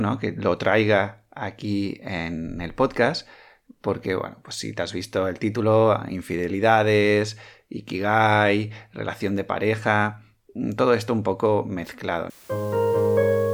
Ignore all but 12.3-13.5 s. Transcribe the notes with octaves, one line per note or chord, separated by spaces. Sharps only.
G#2 C5
A#4
G#2 C5
C#5